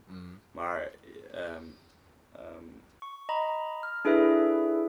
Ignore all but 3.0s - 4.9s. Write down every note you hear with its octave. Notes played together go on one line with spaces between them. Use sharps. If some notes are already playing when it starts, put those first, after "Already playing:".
C#6
D#5 A#5 B5
F6
D4 E4 G#4 A4 B4 E5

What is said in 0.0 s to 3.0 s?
Mm. Maar, ehm, ehm,